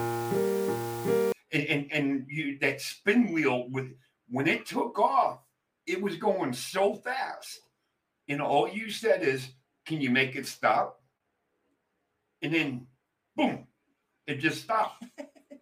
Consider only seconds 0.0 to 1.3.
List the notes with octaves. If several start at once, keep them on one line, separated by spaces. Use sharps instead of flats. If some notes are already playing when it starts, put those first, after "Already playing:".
Already playing: A#2
G3 A#3
A#2
G3 A#3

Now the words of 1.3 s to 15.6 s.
And and, and you that spin wheel with when it took off, it was going so fast. And all you said is, Can you make it stop? And then boom, it just stopped.